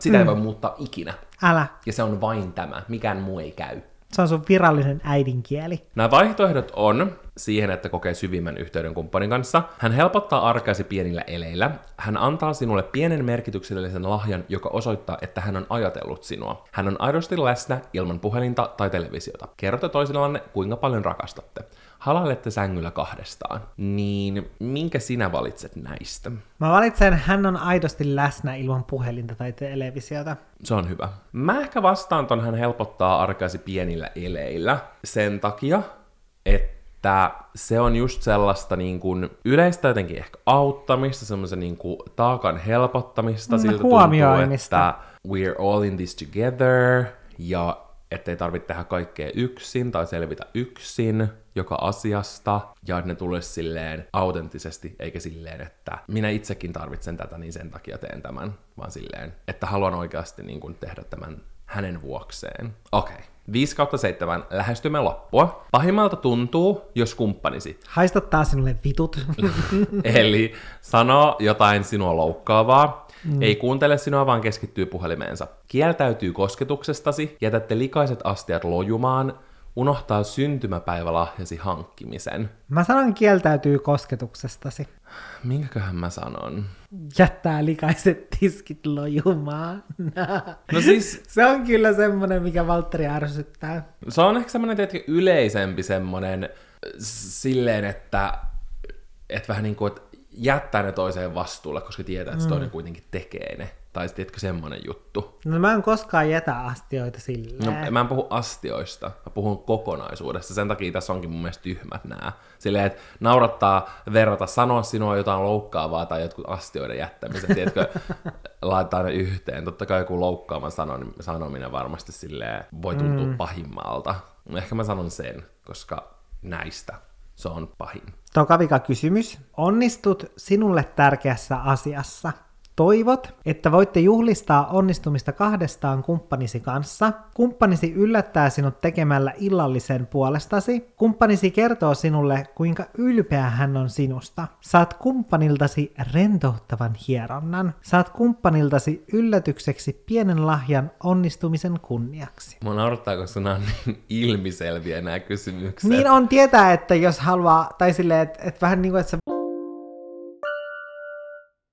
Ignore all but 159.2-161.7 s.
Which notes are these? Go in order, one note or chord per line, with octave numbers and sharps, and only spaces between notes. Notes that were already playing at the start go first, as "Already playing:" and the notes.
D4 F4 C5
D5 F6 F#6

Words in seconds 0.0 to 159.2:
Sitä ei voi muuttaa ikinä. Älä. Ja se on vain tämä. Mikään muu ei käy. Se on sun virallinen äidinkieli. Nämä vaihtoehdot on siihen, että kokee syvimmän yhteyden kumppanin kanssa. Hän helpottaa arkeasi pienillä eleillä. Hän antaa sinulle pienen merkityksellisen lahjan, joka osoittaa, että hän on ajatellut sinua. Hän on aidosti läsnä ilman puhelinta tai televisiota. Kerrotte toisillanne, kuinka paljon rakastatte. Halailette sängyllä kahdestaan. Niin minkä sinä valitset näistä? Mä valitsen, hän on aidosti läsnä ilman puhelinta tai televisiota. Se on hyvä. Mä ehkä vastaan ton hän helpottaa arkeasi pienillä eleillä sen takia, että se on just sellaista niin kuin yleistä jotenkin ehkä auttamista, semmoisen niin kuin taakan helpottamista. Mm, Siltä tuntuu, että we're all in this together, ja ettei tarvitse tehdä kaikkea yksin tai selvitä yksin joka asiasta, ja että ne tulisi silleen autenttisesti, eikä silleen, että minä itsekin tarvitsen tätä, niin sen takia teen tämän, vaan silleen, että haluan oikeasti niin kuin tehdä tämän hänen vuokseen. Okei. Okay. 5 kautta 7 lähestymme loppua. Pahimmalta tuntuu, jos kumppanisi. Haistattaa sinulle vitut. Eli sanoo jotain sinua loukkaavaa, mm. ei kuuntele sinua, vaan keskittyy puhelimeensa. Kieltäytyy kosketuksestasi, jätätte likaiset astiat lojumaan, unohtaa syntymäpäivälahjasi hankkimisen. Mä sanon kieltäytyy kosketuksestasi. Minkäköhän mä sanon? Jättää likaiset tiskit lojumaan. No siis, Se on kyllä semmonen, mikä Valtteri ärsyttää. se on ehkä semmoinen tietenkin yleisempi semmoinen silleen, että, että vähän niin kuin, että jättää ne toiseen vastuulle, koska tietää, että se toinen kuitenkin tekee ne. Tai tiedätkö semmoinen juttu. No mä en koskaan jätä astioita silleen. No, mä en puhu astioista, mä puhun kokonaisuudesta. Sen takia tässä onkin mun mielestä tyhmät nämä. Silleen, että naurattaa verrata, sanoa sinua jotain loukkaavaa tai jotkut astioiden jättämiset, tiedätkö, laittaa ne yhteen. Totta kai joku loukkaavan sanon, sanominen varmasti silleen voi tuntua mm. pahimmalta. Ehkä mä sanon sen, koska näistä se on pahin. Toka vika kysymys. Onnistut sinulle tärkeässä asiassa. Toivot, että voitte juhlistaa onnistumista kahdestaan kumppanisi kanssa. Kumppanisi yllättää sinut tekemällä illallisen puolestasi. Kumppanisi kertoo sinulle, kuinka ylpeä hän on sinusta. Saat kumppaniltasi rentouttavan hieronnan. Saat kumppaniltasi yllätykseksi pienen lahjan onnistumisen kunniaksi. Mua naurattaa, koska nämä on niin ilmiselviä nämä kysymykset. Niin on tietää, että jos haluaa, tai silleen, että, että vähän niin kuin, että sä